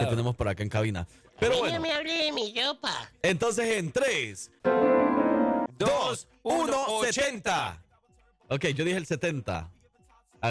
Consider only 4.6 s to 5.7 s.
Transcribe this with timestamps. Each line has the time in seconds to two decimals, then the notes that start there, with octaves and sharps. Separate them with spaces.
4.64 A3 B3 C4 F4
4.81 D4 E4
4.99 D4 E4
5.13 D4
5.17 C#4 D#4
5.35 A#3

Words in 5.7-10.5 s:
2, 1, uno, 70. Ok, yo dije el 70. A